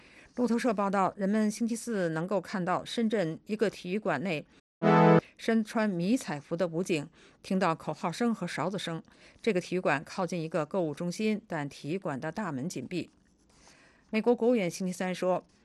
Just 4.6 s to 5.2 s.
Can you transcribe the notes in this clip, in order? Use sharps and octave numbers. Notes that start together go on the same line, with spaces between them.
E3 G#3 B3 E4 A4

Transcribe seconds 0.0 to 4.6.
路透社报道，人们星期四能够看到深圳一个体育馆内